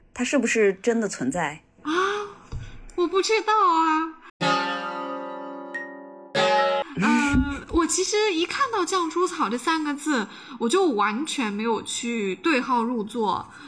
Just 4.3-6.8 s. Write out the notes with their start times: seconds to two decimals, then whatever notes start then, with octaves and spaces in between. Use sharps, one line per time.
4.41 F3 G3 C#4
5.75 A#6
6.35 F#3 G#3 A#3 C#5 G5
6.58 C#5 E6 A#6